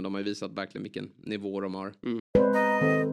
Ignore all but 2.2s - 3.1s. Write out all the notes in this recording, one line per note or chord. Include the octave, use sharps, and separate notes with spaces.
G#3 C4 B4 C5 D5
D#5 A#5
D#3 C4 A4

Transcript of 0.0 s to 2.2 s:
de har ju visat verkligen vilken nivå de har